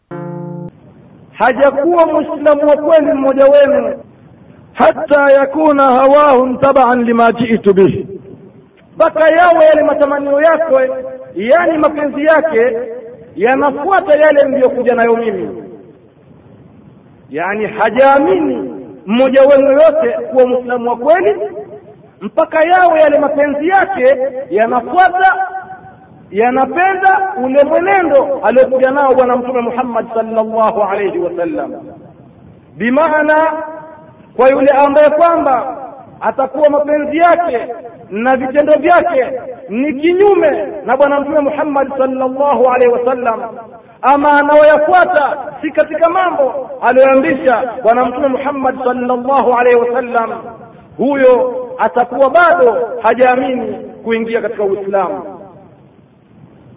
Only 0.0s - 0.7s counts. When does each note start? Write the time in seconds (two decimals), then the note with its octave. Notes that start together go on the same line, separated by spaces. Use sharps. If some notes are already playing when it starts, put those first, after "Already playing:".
0.11 D3 F3